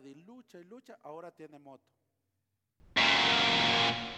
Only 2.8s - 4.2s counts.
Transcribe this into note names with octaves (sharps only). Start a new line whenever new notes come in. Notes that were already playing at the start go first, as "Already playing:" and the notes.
F#2 A#2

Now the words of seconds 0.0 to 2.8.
y lucha y lucha, ahora tiene moto.